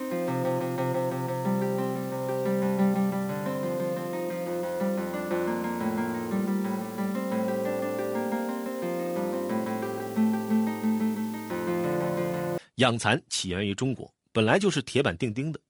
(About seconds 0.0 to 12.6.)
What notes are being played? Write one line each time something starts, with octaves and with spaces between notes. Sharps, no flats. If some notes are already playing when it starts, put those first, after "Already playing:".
Already playing: C4 D#4
F3
C3
C3
C3
C3
C3
C3
C3
G3
G4
C4
G3
C3
G4
G3
G2
G3
G3
G3
D3
C4
F3
F3
C4
D#4
F3
F2
F2
G3
F2
D4
F2
A#3
A#3
A2
A#3
D#4
G3
G3
A2
G3
G3
C4
A2
G4
D4
D4
G4
A#3
A#3
C4
C4
F3
D#4
G2
C4
A2
A2
G4
G4
A3
G4
A3
D#4
A3
A3
A3
D#4
F2
F3
D3
F2
F3
D3